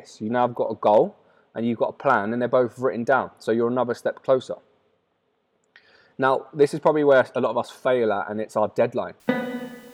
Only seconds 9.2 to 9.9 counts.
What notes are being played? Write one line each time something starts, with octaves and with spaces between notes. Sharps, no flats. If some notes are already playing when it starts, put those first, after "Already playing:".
B3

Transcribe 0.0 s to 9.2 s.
list. You now have got a goal and you've got a plan, and they're both written down. So you're another step closer. Now, this is probably where a lot of us fail at, and it's our deadline.